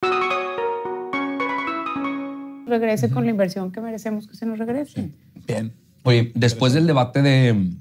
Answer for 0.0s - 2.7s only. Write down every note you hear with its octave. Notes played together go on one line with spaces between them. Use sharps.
F#4 E6
D#6
C#6
C#5 D#6
A#4
F#4
C#4 C#6
B4 C#6
B5
C#6
E4 E6
D#6
C#4
C#6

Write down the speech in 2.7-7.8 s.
regrese, con la inversión que merecemos que se nos regrese. Bien. Oye, después del debate de,